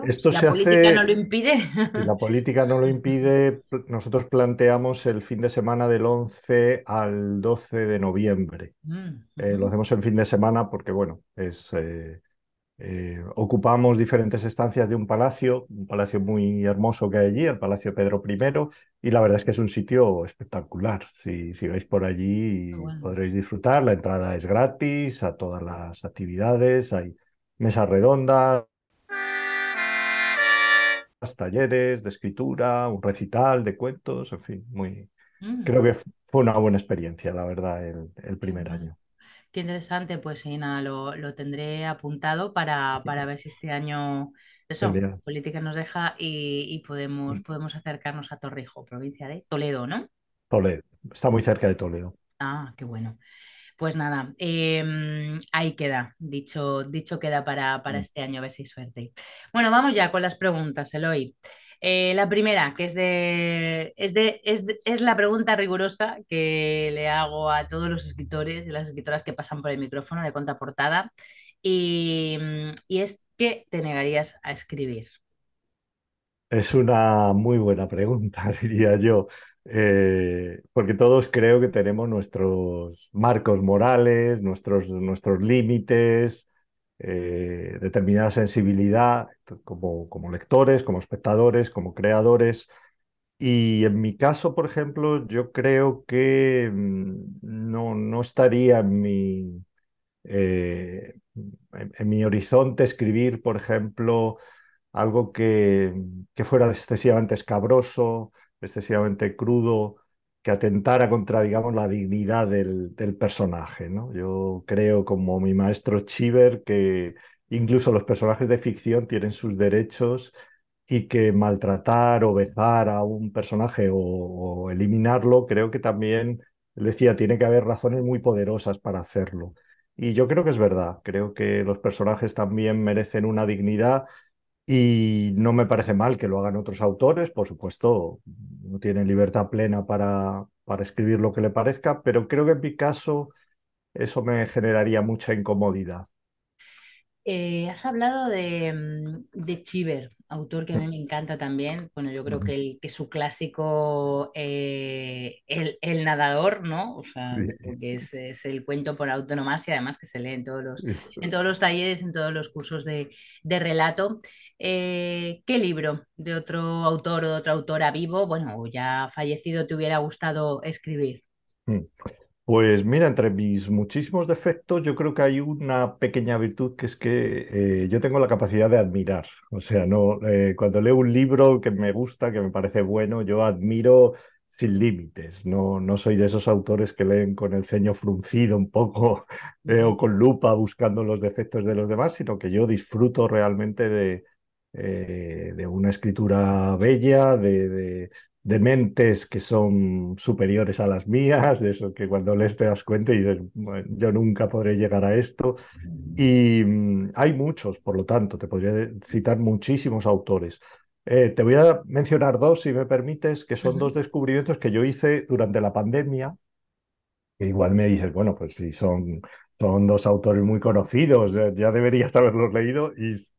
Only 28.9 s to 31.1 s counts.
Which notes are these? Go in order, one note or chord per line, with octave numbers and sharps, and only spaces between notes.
B3 D4 G4
A3 C4 F4
C#4 F4 A#4 D5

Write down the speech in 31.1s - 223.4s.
talleres de escritura, un recital de cuentos, en fin, muy, Mm, creo que fue una buena experiencia, la verdad, el, primer bueno. año. Qué interesante, pues sí, nada, lo, lo tendré apuntado para, para ver si este año, eso, Genial. política nos deja y, y podemos, podemos acercarnos a Torrijos, provincia de Toledo, ¿no? Toledo, está muy cerca de Toledo. Ah, qué bueno. Pues nada, em, ahí queda, dicho, dicho queda para, para Mm. este año, a ver si suerte. Bueno, vamos ya con las preguntas, Eloy. Eh, la primera, que es de, es de, es de- es la pregunta rigurosa que le hago a todos los escritores y las escritoras que pasan por el micrófono de contraportada, y, y es ¿qué te negarías a escribir? Es una muy buena pregunta, diría yo, Eh, porque todos creo que tenemos nuestros marcos morales, nuestros, nuestros límites, eh, determinada sensibilidad como, como lectores, como espectadores, como creadores. Y en mi caso, por ejemplo, yo creo que mm, no, no estaría en mi, eh, en, mi horizonte escribir, por ejemplo, algo que, que fuera excesivamente escabroso, excesivamente crudo, que atentara contra, digamos, la dignidad del, personaje, ¿no? Yo creo, como mi maestro Chiver, que incluso los personajes de ficción tienen sus derechos y que maltratar o vezar a un personaje o, eliminarlo, creo que también, decía, tiene que haber razones muy poderosas para hacerlo. Y yo creo que es verdad, creo que los personajes también merecen una dignidad y no me parece mal que lo hagan otros autores, por supuesto, no tienen libertad plena para, para escribir lo que le parezca, pero creo que en mi caso eso me generaría mucha incomodidad. Eh, has hablado de, mm, de Chiver, autor que a mí me encanta también. Bueno, yo creo que, el, que su clásico, eh, el, el nadador, ¿no? O sea, Sí, que es, es el cuento por autonomía, además que se lee en todos los, en todos los talleres, en todos los cursos de, de relato. Eh, ¿qué libro de otro autor o de otra autora vivo, bueno, o ya fallecido, te hubiera gustado escribir? Mm. Pues mira, entre mis muchísimos defectos, yo creo que hay una pequeña virtud que es que eh, yo tengo la capacidad de admirar. O sea, no, eh, cuando leo un libro que me gusta, que me parece bueno, yo admiro sin límites. No, no soy de esos autores que leen con el ceño fruncido un poco eh, o con lupa buscando los defectos de los demás, sino que yo disfruto realmente de, de una escritura bella, de, de de mentes que son superiores a las mías, de eso que cuando lees te das cuenta y dices, "Bueno, yo nunca podré llegar a esto. Y mm, hay muchos, por lo tanto, te podría citar muchísimos autores. Eh, te voy a mencionar dos, si me permites, que son dos descubrimientos que yo hice durante la pandemia que igual me dices, bueno, pues si son, son dos autores muy conocidos, ya, deberías haberlos leído y,